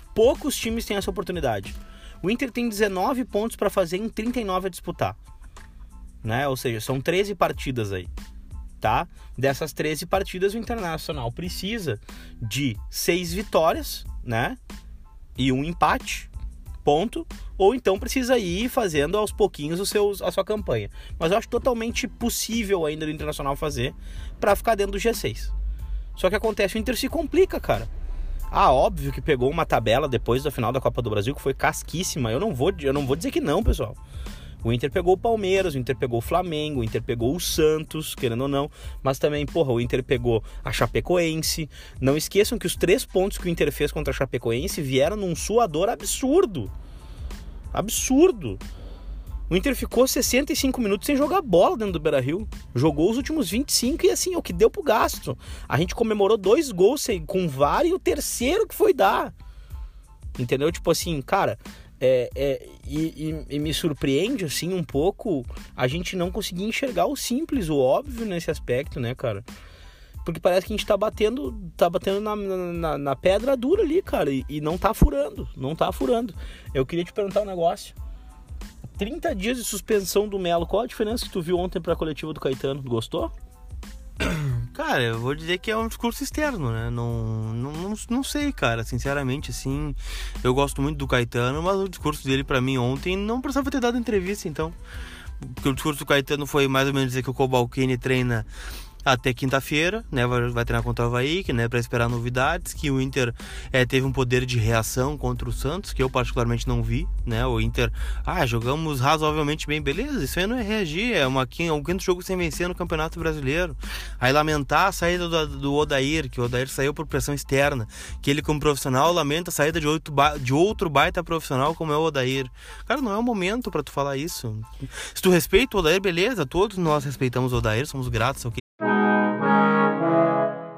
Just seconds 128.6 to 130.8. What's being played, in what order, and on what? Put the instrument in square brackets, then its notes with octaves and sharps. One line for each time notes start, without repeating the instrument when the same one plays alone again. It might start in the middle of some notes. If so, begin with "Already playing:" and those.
[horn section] B2 G#3 D#4
D#3 G#3 C#4
C#3 E3 G#3